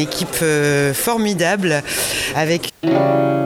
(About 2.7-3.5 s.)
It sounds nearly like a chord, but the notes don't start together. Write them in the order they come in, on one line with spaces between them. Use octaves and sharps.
E3 F#3 C#3 G3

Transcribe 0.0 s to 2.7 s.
équipe euh, formidable avec